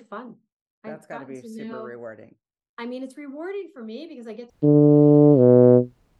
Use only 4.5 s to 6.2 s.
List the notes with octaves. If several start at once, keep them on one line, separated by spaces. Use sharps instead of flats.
D3
B2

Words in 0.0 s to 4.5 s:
fun. That's got to be super know, rewarding. I mean, it's rewarding for me because I get